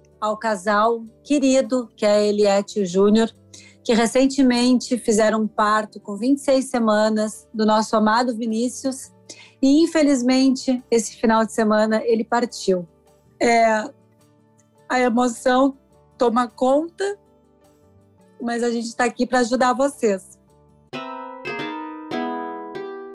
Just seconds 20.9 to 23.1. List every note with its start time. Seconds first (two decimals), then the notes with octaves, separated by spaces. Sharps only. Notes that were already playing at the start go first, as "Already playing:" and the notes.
20.93 C4 B4 E5 A#5
21.45 A#3 G#4 C5
21.59 D#4 A#4 B4 A5
22.11 G#3 B3 E4
22.75 G4